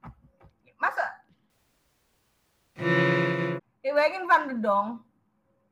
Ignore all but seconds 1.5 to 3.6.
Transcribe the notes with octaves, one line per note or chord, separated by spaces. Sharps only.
C#3 E3 F3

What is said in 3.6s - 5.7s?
Kayak bayangin Van de Dong.